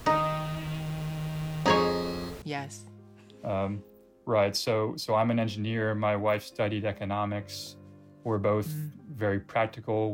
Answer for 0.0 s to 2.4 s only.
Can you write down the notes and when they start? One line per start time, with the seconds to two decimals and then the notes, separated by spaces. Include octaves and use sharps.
0.06 D#3 D#4
1.66 F2 D#4 G#4 C#5